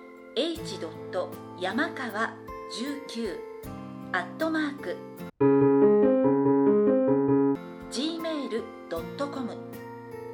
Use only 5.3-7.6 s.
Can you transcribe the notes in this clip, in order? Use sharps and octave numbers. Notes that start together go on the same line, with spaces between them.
C#3
C#3
G#3
C4
C#3
C#3
G#3
C4
C#3
C#3